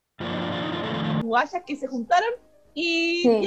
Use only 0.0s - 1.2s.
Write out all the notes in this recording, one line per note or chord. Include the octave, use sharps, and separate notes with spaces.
G2 F3 A#3 D4 F4
D#4
F4
F4
D#4
F4
F2 D#3 A3 F4 A4
F4
F4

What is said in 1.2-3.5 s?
guayas que se juntaron y, Sí. y